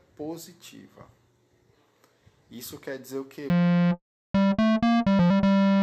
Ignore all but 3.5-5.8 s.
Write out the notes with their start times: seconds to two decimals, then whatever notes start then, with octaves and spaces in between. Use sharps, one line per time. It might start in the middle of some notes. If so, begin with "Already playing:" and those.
Already playing: F3
4.34 G3
4.59 A3
4.83 A#3
5.06 G3
5.19 F3
5.30 G3
5.43 G3